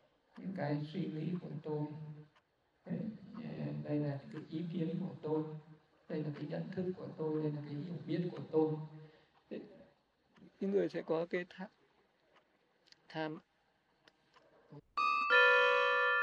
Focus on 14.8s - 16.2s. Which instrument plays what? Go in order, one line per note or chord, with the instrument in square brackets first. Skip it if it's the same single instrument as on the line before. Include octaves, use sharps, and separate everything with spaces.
[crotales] D6 [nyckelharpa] D#6
[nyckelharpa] B4 C#5 [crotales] F6 A6 D#7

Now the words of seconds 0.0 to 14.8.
những cái suy nghĩ của tôi. À, đây là cái ý kiến của tôi. Đây là cái nhận thức của tôi, đây là cái hiểu biết của tôi. Những người sẽ có cái tham tham